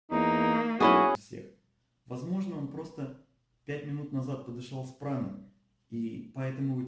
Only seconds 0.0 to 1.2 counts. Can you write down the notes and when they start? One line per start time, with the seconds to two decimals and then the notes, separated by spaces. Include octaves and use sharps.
0.11 E2 A#3 D#4
0.80 B1 C#4 E4 F#4 G#4